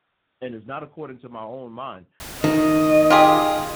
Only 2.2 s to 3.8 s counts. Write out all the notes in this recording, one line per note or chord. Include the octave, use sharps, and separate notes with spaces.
D#3 D#5
F4 G4 G#4